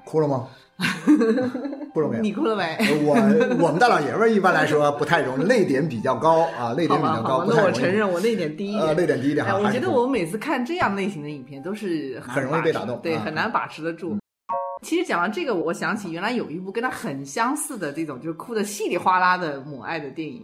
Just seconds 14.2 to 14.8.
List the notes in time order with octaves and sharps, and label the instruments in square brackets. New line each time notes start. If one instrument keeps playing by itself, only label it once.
[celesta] C#5 F5 A#5 C#6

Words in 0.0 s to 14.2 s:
哭了吗？哭了没有？你哭了没？我我们大老爷们儿一般来说不太容易，泪点比较高啊，泪点比较高。那我承认我泪点低一点。呃，泪点低一点。我觉得我每次看这样类型的影片都是很容易被打动对，啊很难把持得住。